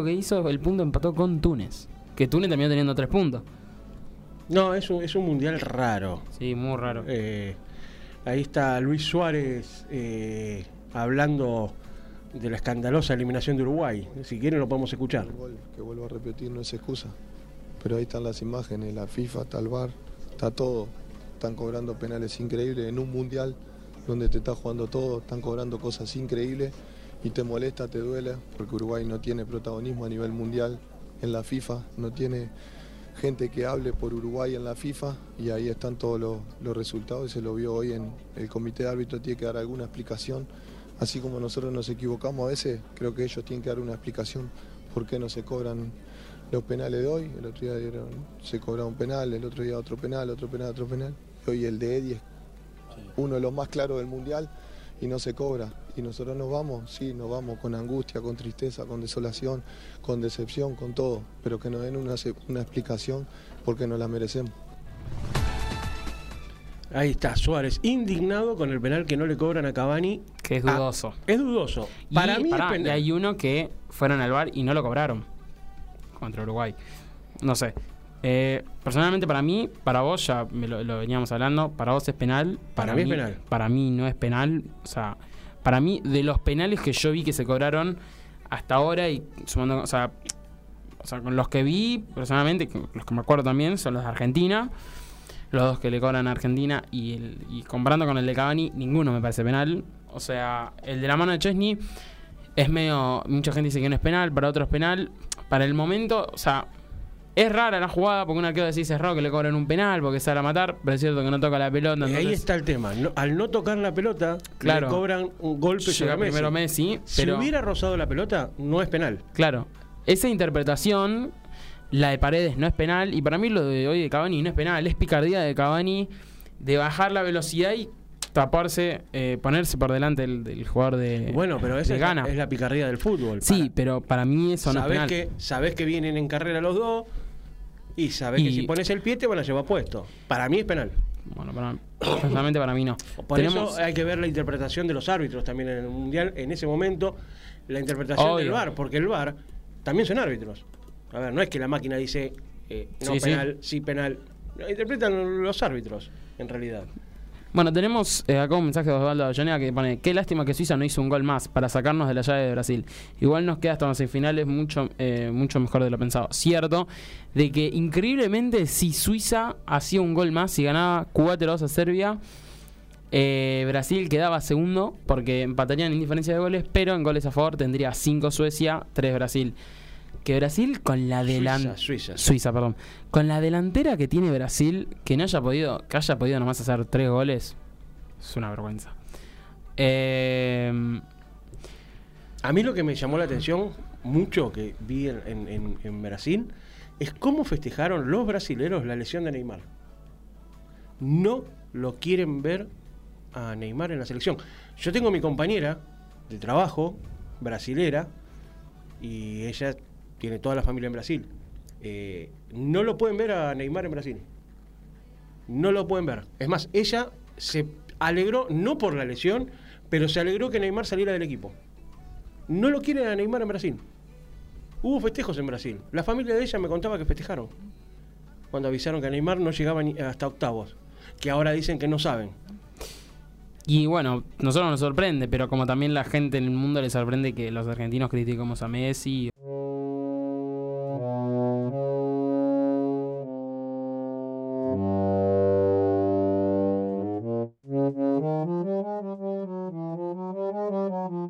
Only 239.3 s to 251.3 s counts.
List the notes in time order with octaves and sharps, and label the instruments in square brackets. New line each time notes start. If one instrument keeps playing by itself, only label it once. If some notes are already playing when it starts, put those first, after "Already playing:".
[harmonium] C#3
B2
C#3
C3
G2
G#2
A#2
C#3
C#3
D#3
F3
G3
G#3
G3
G3
F#3
E3
F3
F#3
G3
G#3
G3
F#3
F3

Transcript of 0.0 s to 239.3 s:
que hizo, el punto empató con Túnez. Que Túnez terminó teniendo tres puntos. No, es un, es un mundial raro. Sí, muy raro. Eh, ahí está Luis Suárez eh, hablando de la escandalosa eliminación de Uruguay. Si quieren lo podemos escuchar. Gol que vuelvo a repetir no es excusa. Pero ahí están las imágenes, la FIFA, está el VAR, está todo. Están cobrando penales increíbles en un mundial donde te está jugando todo, están cobrando cosas increíbles y te molesta, te duele, porque Uruguay no tiene protagonismo a nivel mundial en la FIFA, no tiene gente que hable por Uruguay en la FIFA y ahí están todos los, los resultados y se lo vio hoy en el comité de árbitros, tiene que dar alguna explicación. Así como nosotros nos equivocamos a veces, creo que ellos tienen que dar una explicación por qué no se cobran los penales de hoy. El otro día dieron, se cobraba un penal, el otro día otro penal, otro penal, otro penal. Y hoy el de Eddie es uno de los más claros del mundial y no se cobra. Y nosotros nos vamos, sí, nos vamos con angustia, con tristeza, con desolación, con decepción, con todo, pero que nos den una, una explicación porque nos la merecemos. Ahí está Suárez, indignado con el penal que no le cobran a Cavani. Que es Ah, dudoso. es dudoso. Y, Para mí pará, es penal. y hay uno que fueron al bar y no lo cobraron. Contra Uruguay. No sé. Eh, personalmente para mí, para vos ya me lo, lo veníamos hablando, para vos es penal. Para mí es penal. Para mí no es penal. O sea, para mí de los penales que yo vi que se cobraron hasta ahora y sumando, o sea, o sea, con los que vi personalmente, los que me acuerdo también son los de Argentina. Los dos que le cobran a Argentina y, el, y comparando con el de Cavani, ninguno me parece penal. O sea, el de la mano de Chesney es medio. Mucha gente dice que no es penal, para otros es penal. Para el momento, o sea, es rara la jugada porque un arquero decís es raro que le cobren un penal porque sale a matar, pero es cierto que no toca la pelota. Y ahí entonces está el tema. No- al no tocar la pelota, Claro. le cobran un golpe Llega sobre Messi. primero Messi, Si pero- hubiera rozado la pelota, no es penal. Claro, esa interpretación, la de Paredes no es penal, y para mí lo de hoy de Cavani no es penal, es picardía de Cavani de bajar la velocidad y taparse, eh, ponerse por delante del, del jugador de, bueno, pero esa de es la, es la picardía del fútbol. sí, Para- pero para mí eso no es sabés penal. que, sabés que vienen en carrera los dos y sabés que si pones el pie te van a llevar puesto. Para mí es penal. Bueno, para, personalmente para mí no. Por Tenemos, eso hay que ver la interpretación de los árbitros también en el Mundial, en ese momento, la interpretación Obvio. del VAR, porque el VAR también son árbitros. A ver, no es que la máquina dice eh, no Sí, sí. penal, sí. penal. Lo interpretan los árbitros, en realidad. Bueno, tenemos eh, acá un mensaje de Osvaldo Avellaneda que pone, qué lástima que Suiza no hizo un gol más para sacarnos de la llave de Brasil. Igual nos queda hasta las semifinales mucho, eh, mucho mejor de lo pensado. Cierto, de que increíblemente si Suiza hacía un gol más y ganaba 4-2 a Serbia, eh, Brasil quedaba segundo porque empatarían en diferencia de goles, pero en goles a favor tendría 5 Suecia, 3 Brasil. Que Brasil con la delantera... Suiza, Suiza. Suiza, perdón. Con la delantera que tiene Brasil, que no haya podido, que haya podido nomás hacer tres goles, es una vergüenza. Eh, A mí lo que me llamó la atención mucho que vi en, en- en- Brasil es cómo festejaron los brasileros la lesión de Neymar. No lo quieren ver a Neymar en la selección. Yo tengo mi compañera de trabajo, brasilera, y ella tiene toda la familia en Brasil. Eh, no lo pueden ver a Neymar en Brasil. No lo pueden ver. Es más, ella se alegró, no por la lesión, pero se alegró que Neymar saliera del equipo. No lo quieren a Neymar en Brasil. Hubo festejos en Brasil. La familia de ella me contaba que festejaron. Cuando avisaron que Neymar no llegaba hasta octavos. Que ahora dicen que no saben. Y bueno, nosotros nos sorprende, pero como también la gente en el mundo le sorprende que los argentinos critiquemos a Messi